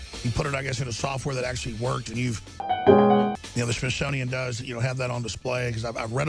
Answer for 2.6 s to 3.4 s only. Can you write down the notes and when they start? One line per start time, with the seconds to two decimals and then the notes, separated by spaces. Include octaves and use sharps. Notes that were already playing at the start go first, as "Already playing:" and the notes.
Already playing: G5
2.69 F#5
2.86 B2 G#3 C#4 G5
2.98 G5
3.10 F#5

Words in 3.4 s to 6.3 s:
you know, the Smithsonian does, you know, have that on display because I've, I've read